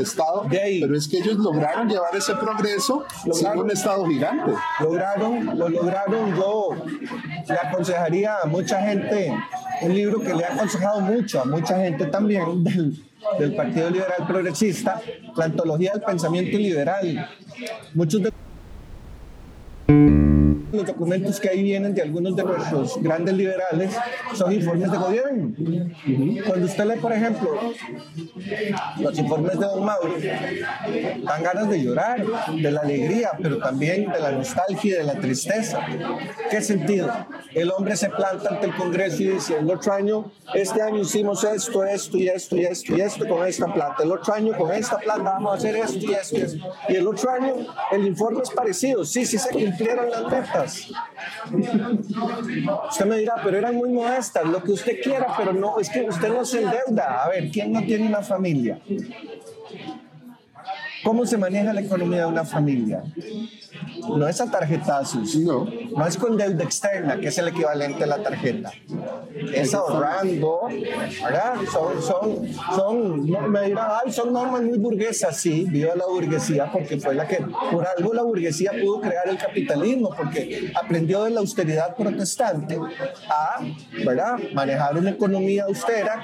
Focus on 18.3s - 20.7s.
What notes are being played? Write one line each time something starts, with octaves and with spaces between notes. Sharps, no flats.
D3
D2